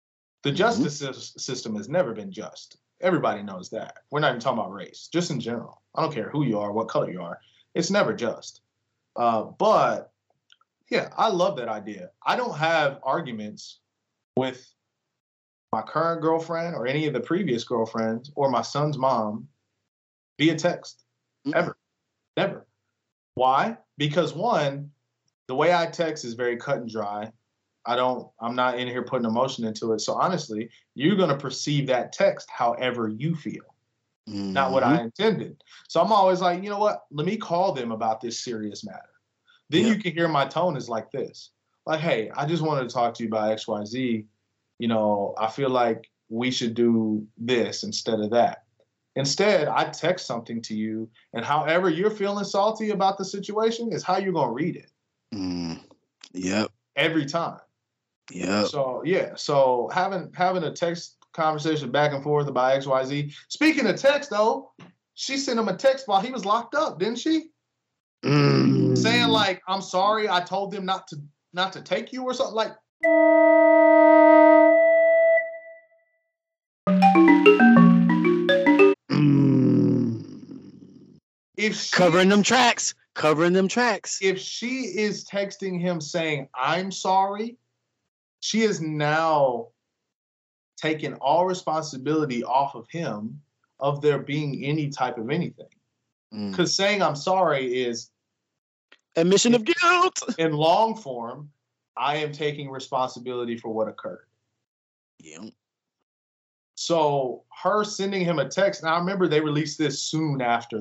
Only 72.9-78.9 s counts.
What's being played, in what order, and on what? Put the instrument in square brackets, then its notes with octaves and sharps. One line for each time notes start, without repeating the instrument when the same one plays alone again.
[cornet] D#4 [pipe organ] E5
[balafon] F#3
G5
E4
D4
G#4
A#3
F3
D#4
F4
C#5
D4
G4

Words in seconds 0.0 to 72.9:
The mm-hmm. justice system has never been just. Everybody knows that. We're not even talking about race, just in general. I don't care who you are, what color you are. It's never just. Uh, but yeah, I love that idea. I don't have arguments with my current girlfriend or any of the previous girlfriends or my son's mom via text. Mm-hmm. Ever. Never. Why? Because one, the way I text is very cut and dry. I don't, I'm not in here putting emotion into it. So honestly, you're going to perceive that text however you feel mm-hmm. not what I mm-hmm. intended. So I'm always like, you know what? Let me call them about this serious matter. Then yeah. you can hear my tone is like this. Like, hey, I just wanted to talk to you about XYZ. You know, I feel like we should do this instead of that. Instead, I text something to you, and however you're feeling salty about the situation is how you're gonna read it. Mm. Yep. Every time. Yeah. So yeah, so having having a text conversation back and forth about X Y Z. Speaking of text, though, she sent him a text while he was locked up, didn't she? Mm. Saying like, "I'm sorry, I told them not to not to take you" or something like.